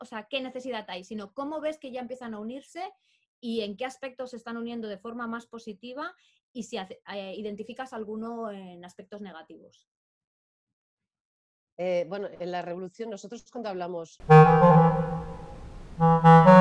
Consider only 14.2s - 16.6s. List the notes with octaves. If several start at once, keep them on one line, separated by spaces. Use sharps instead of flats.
D#3
E3
F3
D#3
E3
E3
E3
F#3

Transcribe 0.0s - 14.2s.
sea, qué necesidad hay, sino cómo ves que ya empiezan a unirse y en qué aspectos se están uniendo de forma más positiva y si eh, identificas alguno en aspectos negativos. Eh, bueno, en la revolución, nosotros cuando hablamos,